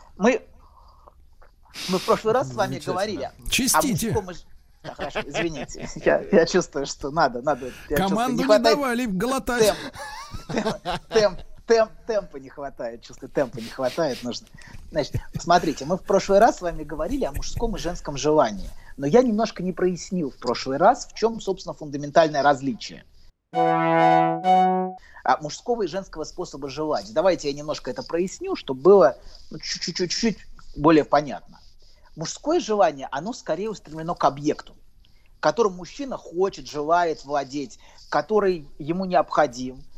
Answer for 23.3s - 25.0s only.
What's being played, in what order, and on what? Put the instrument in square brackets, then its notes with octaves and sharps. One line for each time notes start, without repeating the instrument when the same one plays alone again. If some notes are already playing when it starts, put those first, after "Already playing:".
[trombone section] E3 [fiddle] F#5
[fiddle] F#5
[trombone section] F#3 [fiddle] F#5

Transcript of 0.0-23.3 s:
Мы, мы в прошлый раз с вами говорили... Чистите. О мужском, да, хорошо, извините. Я, я чувствую, что надо, надо. Команду чувствую, не, не давали глотать. Темп, темп, темп, темпа не хватает, чувствую, темпа не хватает, нужно. Значит, смотрите, мы в прошлый раз с вами говорили о мужском и женском желании, но я немножко не прояснил в прошлый раз, в чем, собственно, фундаментальное различие